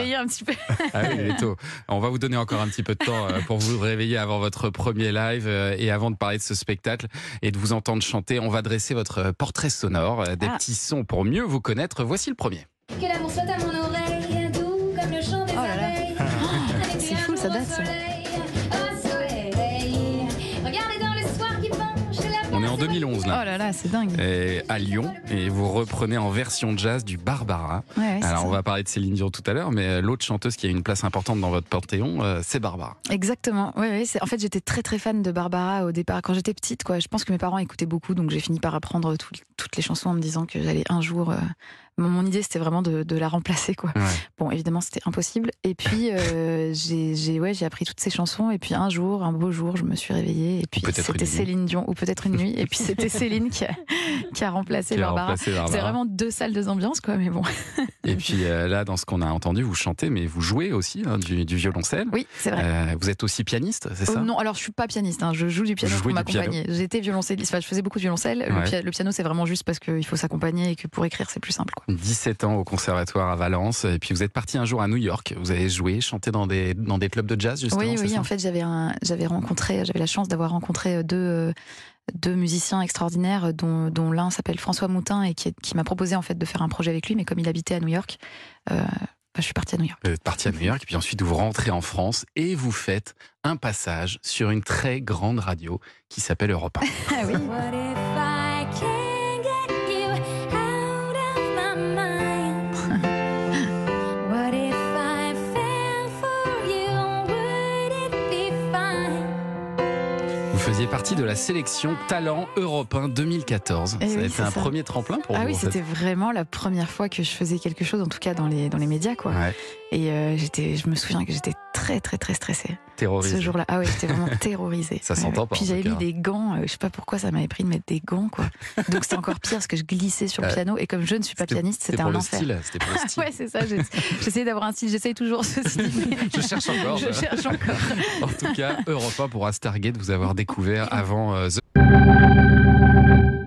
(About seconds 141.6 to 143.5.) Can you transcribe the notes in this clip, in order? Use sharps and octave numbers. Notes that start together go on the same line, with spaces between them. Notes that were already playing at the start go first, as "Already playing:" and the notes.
D2 A2 C3 G3 G5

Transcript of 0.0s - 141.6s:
réveiller un petit peu. Ah oui, il est tôt. On va vous donner encore un petit peu de temps euh, pour vous réveiller avant votre premier live euh, et avant de parler de ce spectacle et de vous entendre chanter. On va dresser votre portrait sonore, euh, des Ah. petits sons pour mieux vous connaître. Voici le premier. Que l'amour soit à mon oreille, doux comme le chant des Oh là là. abeilles. Avec C'est un fou, ça amour date, au ça. En 2011 Oh là. là là, c'est dingue. Et à Lyon et vous reprenez en version jazz du Barbara. Ouais, Alors ça. on va parler de Céline Dion tout à l'heure, mais euh, l'autre chanteuse qui a une place importante dans votre panthéon, euh, c'est Barbara. Exactement. Ouais, c'est- en fait, j'étais très très fan de Barbara au départ quand j'étais petite. Quoi. Je pense que mes parents écoutaient beaucoup, donc j'ai fini par apprendre tout- toutes les chansons en me disant que j'allais un jour. euh, Mon, idée, c'était vraiment de, de la remplacer. Quoi. Ouais. Bon, évidemment, c'était impossible. Et puis, euh, j'ai j'ai- ouais, j'ai appris toutes ces chansons. Et puis, un jour, un beau jour, je me suis réveillée. Et puis, c'était. Céline Dion, ou peut-être une nuit. Et puis, c'était Céline qui a, qui a remplacé Qui Barbara. C'est vraiment deux salles, deux ambiances, quoi. Mais bon. Et puis euh, là, dans ce qu'on a entendu, vous chantez, mais vous jouez aussi hein, du, du violoncelle. Oui, c'est vrai. Euh, vous êtes aussi pianiste, c'est ça? non, alors je suis pas pianiste, hein, je joue du piano pour m'accompagner. J'étais violoncelliste, enfin je faisais beaucoup de violoncelle. Le, pia- le piano c'est vraiment juste parce qu'il faut s'accompagner et que pour écrire c'est plus simple. Quoi. 17 ans au conservatoire à Valence, et puis vous êtes parti un jour à New York. Vous avez joué, chanté dans des, dans des clubs de jazz, justement. Oui, oui, ça? en fait j'avais rencontré, j'avais la chance d'avoir rencontré deux, euh, deux musiciens extraordinaires, dont, dont l'un s'appelle François Moutin et qui, qui m'a proposé en fait de faire un projet avec lui, mais comme il habitait à New York, euh, bah, je suis partie à New York. Vous êtes parti à New York, et puis ensuite vous rentrez en France et vous faites un passage sur une très grande radio qui s'appelle Europe 1. Ah oui. Faisiez partie de la sélection Talent Europe 1 2014. Eh ça a oui, été un ça. premier tremplin pour Ah vous. oui, en fait. c'était vraiment la première fois que je faisais quelque chose, en tout cas dans les, dans les médias. Quoi. Ouais, Et euh, j'étais, je me souviens que j'étais très très très stressée terrorisé. ce jour-là. Ah ouais, j'étais vraiment terrorisée. Ça s'entend pas, Puis j'avais mis des gants. euh, je sais pas pourquoi ça m'avait pris de mettre des gants, quoi. Donc c'était encore pire parce que je glissais sur le piano et comme je ne suis pas pianiste, c'était un enfer. style. C'était pour le style. Ouais, c'est ça. J'essayais d'avoir un style. J'essaye toujours ce style. Je cherche encore. Je cherche encore. En tout cas, Europe 1 pourra se targuer de vous avoir découvert avant euh, The